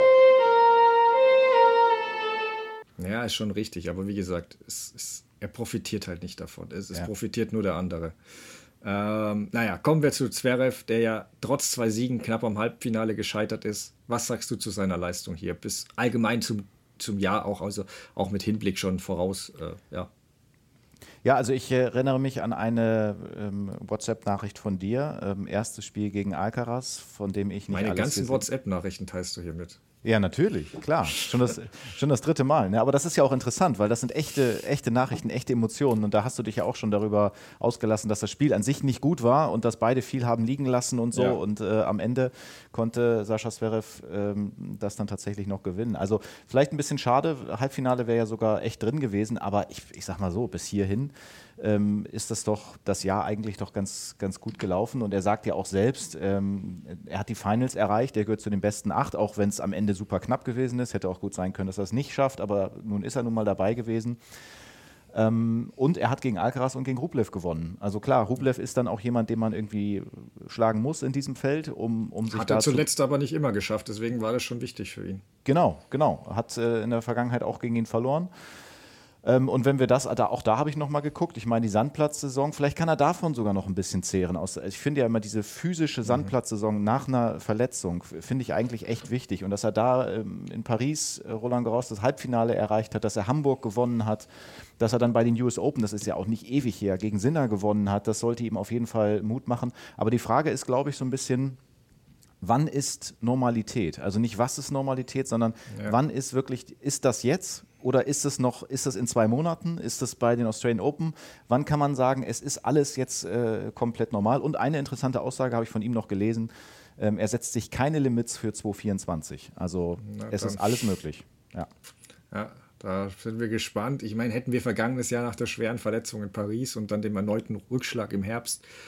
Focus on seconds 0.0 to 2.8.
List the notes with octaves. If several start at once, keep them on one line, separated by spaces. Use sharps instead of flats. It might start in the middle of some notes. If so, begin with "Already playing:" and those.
Already playing: C5
A#4
C5
A#4
A4